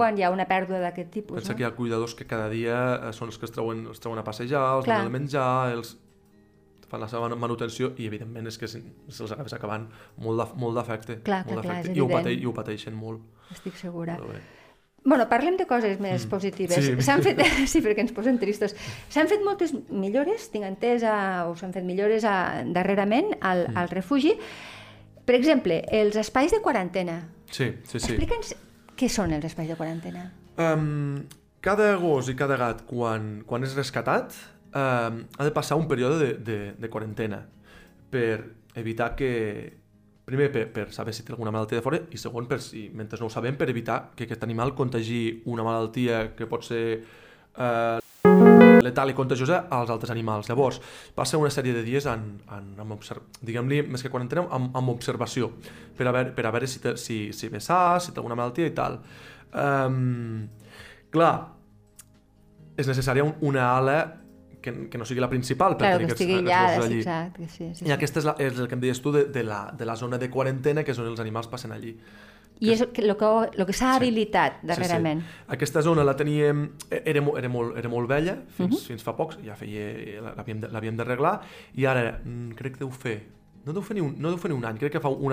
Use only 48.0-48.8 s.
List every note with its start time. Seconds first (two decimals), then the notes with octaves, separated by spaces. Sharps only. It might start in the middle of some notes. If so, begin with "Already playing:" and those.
48.25 F#3 G#4
48.41 A#3
48.46 G#4
48.57 A#3 B4